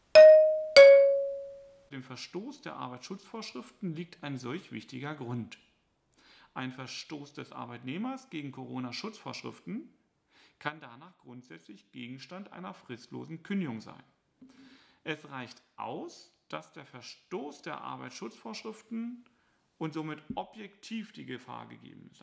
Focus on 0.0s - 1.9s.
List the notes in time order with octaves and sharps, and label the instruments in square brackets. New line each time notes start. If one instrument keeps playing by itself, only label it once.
[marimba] D#5
C#5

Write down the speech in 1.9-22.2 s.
dem Verstoß der Arbeitsschutzvorschriften liegt ein solch wichtiger Grund. Ein Verstoß des Arbeitnehmers gegen Corona-Schutzvorschriften kann danach grundsätzlich Gegenstand einer fristlosen Kündigung sein. Es reicht aus, dass der Verstoß der Arbeitsschutzvorschriften und somit objektiv die Gefahr gegeben ist.